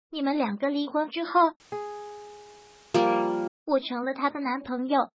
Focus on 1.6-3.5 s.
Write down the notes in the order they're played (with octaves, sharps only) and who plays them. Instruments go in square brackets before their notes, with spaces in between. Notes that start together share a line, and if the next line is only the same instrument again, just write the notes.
[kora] G#4
[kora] F3 [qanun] G3 A#3